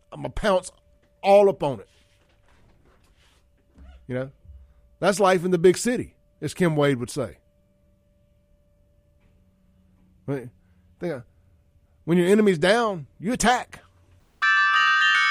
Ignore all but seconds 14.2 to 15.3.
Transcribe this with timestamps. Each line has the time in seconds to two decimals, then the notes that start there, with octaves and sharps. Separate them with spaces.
14.42 D6 E6 G6 A6 D7
14.57 D6 A6
14.73 D#6 G6 A6 A#6 F7 F#7
14.87 G6
15.01 D#6 A6 A#6 F7 G7
15.15 F#6 G6 C#7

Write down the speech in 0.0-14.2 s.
I'm to pounce all up on it. You know, that's life in the big city, as Kim Wade would say. When your enemy's down, you attack.